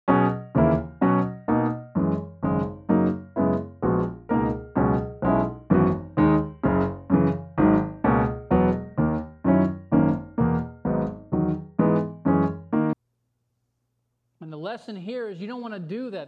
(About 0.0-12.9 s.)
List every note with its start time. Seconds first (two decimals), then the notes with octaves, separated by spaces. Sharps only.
0.08 B2 F#3 C#4 G#4
0.55 D#2 C#3 E3 A#3 E4
1.01 B2 F#3 C#4 F#4
1.48 B2 A#3 D#4
1.95 F#2 E3 G#3
2.43 G#1 F#2 C#3 G#3
2.89 F#2 C#3 F#3 A#3 D#4
3.36 F#2 C#3 G#3 B3 E4
3.82 A#1 A#2 G#3 B3 F#4
4.29 C#2 B2 A#3 D#4 A#4
4.76 C#2 B2 F#3 C#4
5.22 B1 B2 G#3 C#4 E4
5.70 G#1 F#2 E3 B3 F#4
6.17 D#2 D#3 G#3 D#4
6.64 F#1 F#2 C#3
7.10 F#2 C#3 E3
7.58 G#1 G#2 D#3 F#3
8.04 C#2 B2 A#3 C#4
8.51 E1 E2 B2 F#3 B3
8.98 D#2 D#3 A#3
9.44 F#2 D#3 F#3 C#4 E4
9.92 G#1 F#2 D#3 A#3 C#4
10.38 E2 B2 A#3
10.85 G#1 G#2 F#3 B3 D#4
11.32 E2 D#3 F#3
11.79 G#2 E3 G#3 B3 D#4
12.25 F#2 E3 G#3 C#4 G#4
12.73 D#3 A#3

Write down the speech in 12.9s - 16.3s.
And the lesson here is you don't want to do that.